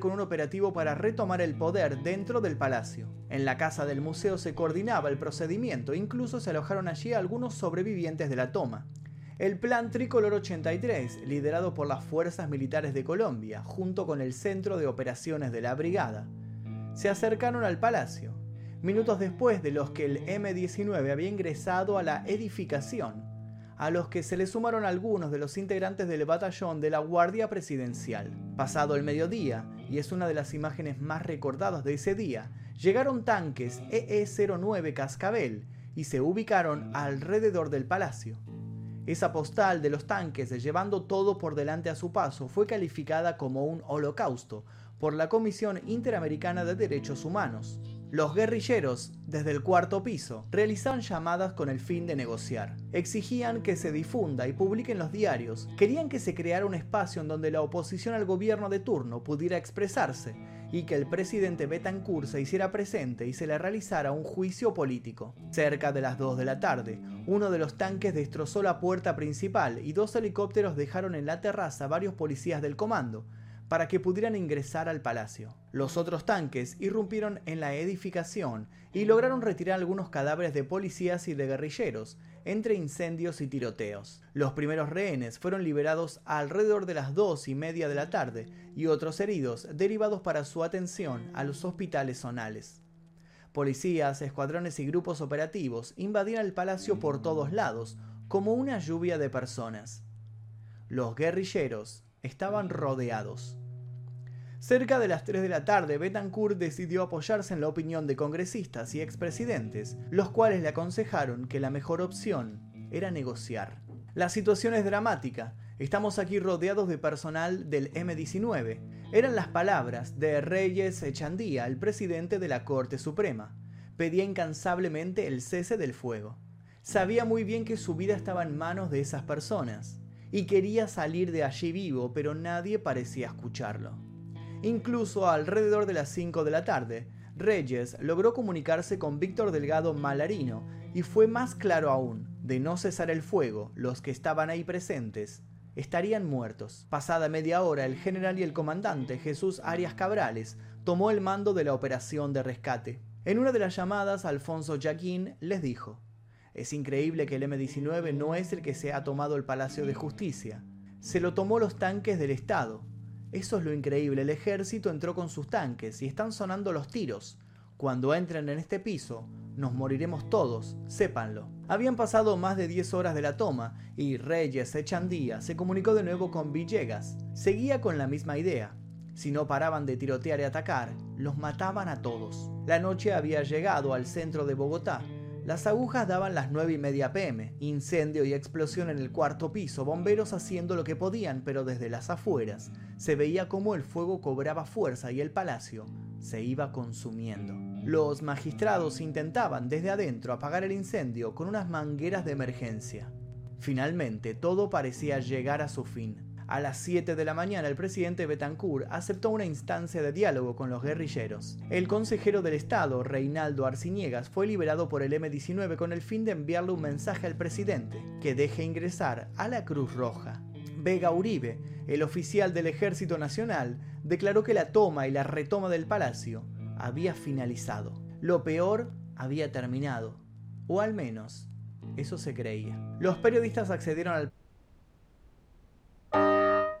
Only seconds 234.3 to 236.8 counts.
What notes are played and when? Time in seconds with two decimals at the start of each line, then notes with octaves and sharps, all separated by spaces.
236.14 G2 G3 G4 D#5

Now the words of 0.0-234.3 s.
con un operativo para retomar el poder dentro del palacio. En la casa del museo se coordinaba el procedimiento, incluso se alojaron allí algunos sobrevivientes de la toma. El Plan Tricolor 83, liderado por las Fuerzas Militares de Colombia, junto con el Centro de Operaciones de la Brigada, se acercaron al palacio, minutos después de los que el M-19 había ingresado a la edificación, a los que se le sumaron algunos de los integrantes del batallón de la Guardia Presidencial. Pasado el mediodía, y es una de las imágenes más recordadas de ese día, llegaron tanques EE-09 Cascabel y se ubicaron alrededor del palacio. Esa postal de los tanques llevando todo por delante a su paso fue calificada como un holocausto por la Comisión Interamericana de Derechos Humanos. Los guerrilleros, desde el cuarto piso, realizaban llamadas con el fin de negociar. Exigían que se difunda y publiquen los diarios. Querían que se creara un espacio en donde la oposición al gobierno de turno pudiera expresarse y que el presidente Betancourt se hiciera presente y se le realizara un juicio político. Cerca de las 2 de la tarde, uno de los tanques destrozó la puerta principal y dos helicópteros dejaron en la terraza varios policías del comando, para que pudieran ingresar al palacio. Los otros tanques irrumpieron en la edificación y lograron retirar algunos cadáveres de policías y de guerrilleros, entre incendios y tiroteos. Los primeros rehenes fueron liberados alrededor de las dos y media de la tarde y otros heridos derivados para su atención a los hospitales zonales. Policías, escuadrones y grupos operativos invadían el palacio por todos lados, como una lluvia de personas. Los guerrilleros estaban rodeados. Cerca de las 3 de la tarde, Betancourt decidió apoyarse en la opinión de congresistas y expresidentes, los cuales le aconsejaron que la mejor opción era negociar. La situación es dramática. Estamos aquí rodeados de personal del M-19. Eran las palabras de Reyes Echandía, el presidente de la Corte Suprema. Pedía incansablemente el cese del fuego. Sabía muy bien que su vida estaba en manos de esas personas y quería salir de allí vivo, pero nadie parecía escucharlo. Incluso alrededor de las 5 de la tarde, Reyes logró comunicarse con Víctor Delgado Malarino y fue más claro aún, de no cesar el fuego, los que estaban ahí presentes estarían muertos. Pasada media hora, el general y el comandante Jesús Arias Cabrales tomó el mando de la operación de rescate. En una de las llamadas, Alfonso Jaquín les dijo, es increíble que el M-19 no es el que se ha tomado el Palacio de Justicia. Se lo tomó los tanques del Estado. Eso es lo increíble, el ejército entró con sus tanques y están sonando los tiros. Cuando entren en este piso, nos moriremos todos, sépanlo. Habían pasado más de 10 horas de la toma y Reyes Echandía se comunicó de nuevo con Villegas. Seguía con la misma idea. Si no paraban de tirotear y atacar, los mataban a todos. La noche había llegado al centro de Bogotá las agujas daban las 9 y media pm, incendio y explosión en el cuarto piso, bomberos haciendo lo que podían, pero desde las afueras se veía cómo el fuego cobraba fuerza y el palacio se iba consumiendo. Los magistrados intentaban desde adentro apagar el incendio con unas mangueras de emergencia. Finalmente, todo parecía llegar a su fin. A las 7 de la mañana el presidente Betancourt aceptó una instancia de diálogo con los guerrilleros. El consejero del Estado, Reinaldo Arciniegas, fue liberado por el M-19 con el fin de enviarle un mensaje al presidente, que deje ingresar a la Cruz Roja. Vega Uribe, el oficial del Ejército Nacional, declaró que la toma y la retoma del palacio había finalizado. Lo peor había terminado, o al menos eso se creía. Los periodistas accedieron al